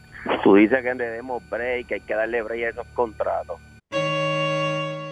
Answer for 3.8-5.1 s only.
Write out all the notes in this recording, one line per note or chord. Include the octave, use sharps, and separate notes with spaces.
D#3 C#5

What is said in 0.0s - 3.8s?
Tú dices que le demos break, que hay que darle break a esos contratos.